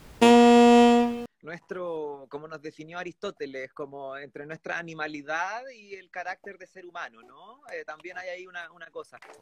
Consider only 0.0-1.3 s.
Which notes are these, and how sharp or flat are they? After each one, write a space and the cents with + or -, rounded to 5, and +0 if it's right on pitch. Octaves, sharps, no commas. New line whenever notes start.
A#3 +40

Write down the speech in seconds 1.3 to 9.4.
nuestro, como nos definió Aristóteles, como entre nuestra animalidad y el carácter de ser humano, ¿no? Eh, también hay ahí una, cosa.